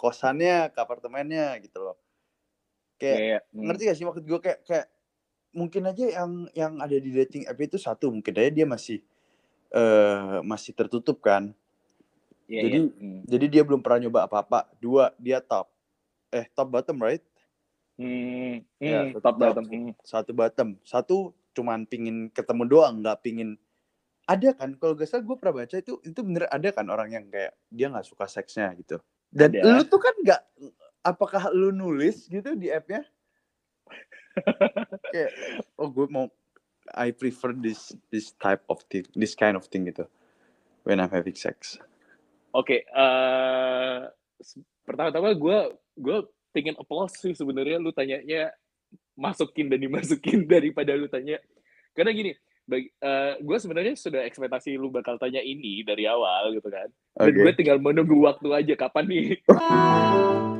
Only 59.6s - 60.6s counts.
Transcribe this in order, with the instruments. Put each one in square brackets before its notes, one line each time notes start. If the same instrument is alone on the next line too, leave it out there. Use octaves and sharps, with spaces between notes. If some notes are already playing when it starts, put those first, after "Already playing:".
Already playing: [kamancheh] E4
[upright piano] E3 B3 F#4
A2
G3 D4 G4
A2